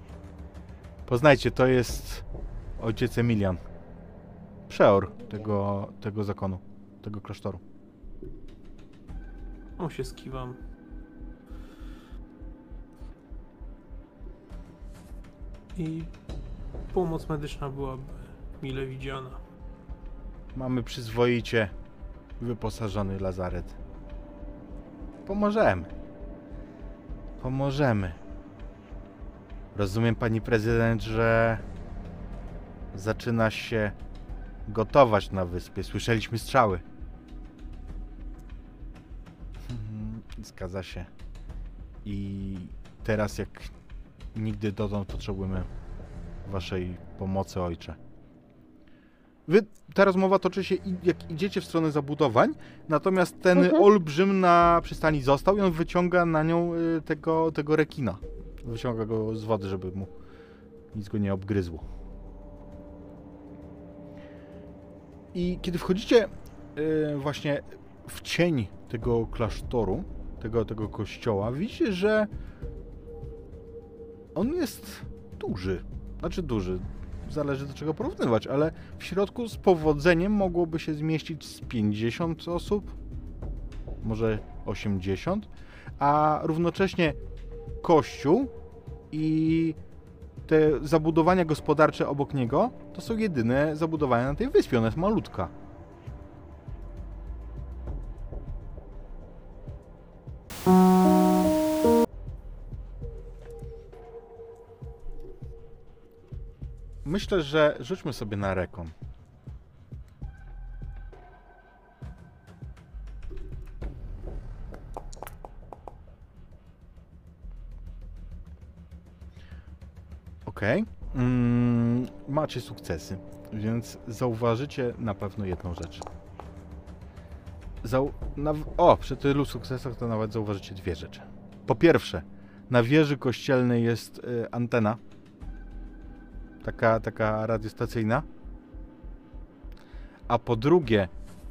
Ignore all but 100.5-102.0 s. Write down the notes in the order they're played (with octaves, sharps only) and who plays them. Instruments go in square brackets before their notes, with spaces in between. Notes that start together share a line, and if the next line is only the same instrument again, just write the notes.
[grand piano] F#3
D#4
D#4
A#3